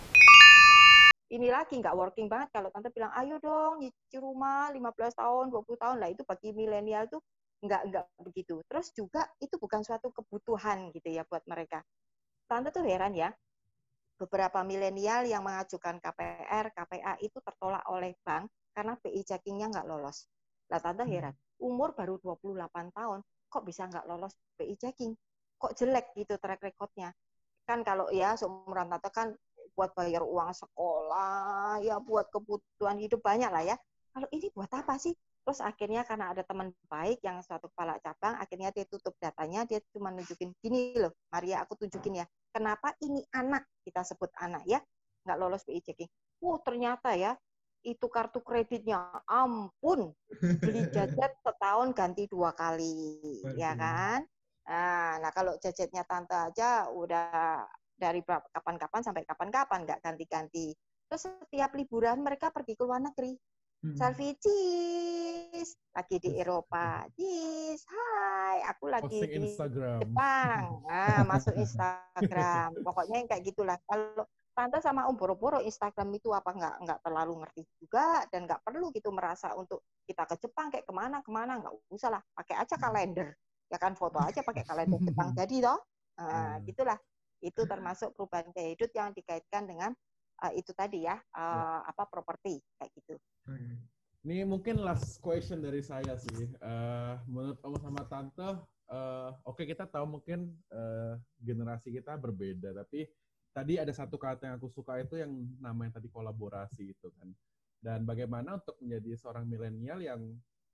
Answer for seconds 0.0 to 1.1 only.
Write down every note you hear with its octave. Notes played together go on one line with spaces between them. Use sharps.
D#7
C#7
D6
F7
A6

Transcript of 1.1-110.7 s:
ini lagi nggak working banget kalau tante bilang ayo dong nyicil rumah 15 tahun 20 tahun lah itu bagi milenial tuh nggak nggak begitu terus juga itu bukan suatu kebutuhan gitu ya buat mereka tante tuh heran ya beberapa milenial yang mengajukan KPR KPA itu tertolak oleh bank karena BI checkingnya nggak lolos lah tante hmm. heran umur baru 28 tahun kok bisa nggak lolos BI checking kok jelek gitu track recordnya kan kalau ya seumuran tante kan buat bayar uang sekolah, ya buat kebutuhan hidup banyak lah ya. Kalau ini buat apa sih? Terus akhirnya karena ada teman baik yang suatu kepala cabang, akhirnya dia tutup datanya, dia cuma nunjukin gini loh, Maria aku tunjukin ya, kenapa ini anak kita sebut anak ya, nggak lolos BI checking. Oh ternyata ya itu kartu kreditnya ampun beli jajet setahun ganti dua kali ya kan nah, nah kalau jajetnya tante aja udah dari kapan-kapan sampai kapan-kapan nggak ganti-ganti. Terus setiap liburan mereka pergi ke luar negeri. Hmm. Selfie cheese, lagi di Eropa. Cheese, hai, aku lagi Posting di Instagram. Jepang. Nah, masuk Instagram. Pokoknya yang kayak gitulah. Kalau tante sama om boro-boro Instagram itu apa nggak nggak terlalu ngerti juga dan nggak perlu gitu merasa untuk kita ke Jepang kayak ke mana ke mana nggak usah lah pakai aja kalender ya kan foto aja pakai kalender Jepang jadi toh nah, hmm. gitulah itu termasuk perubahan gaya hidup yang dikaitkan dengan uh, itu tadi ya, uh, ya. apa properti kayak gitu. Ini mungkin last question dari saya sih. Uh, menurut Om sama Tante, uh, oke okay, kita tahu mungkin uh, generasi kita berbeda, tapi tadi ada satu kata yang aku suka itu yang namanya tadi kolaborasi itu kan. Dan bagaimana untuk menjadi seorang milenial yang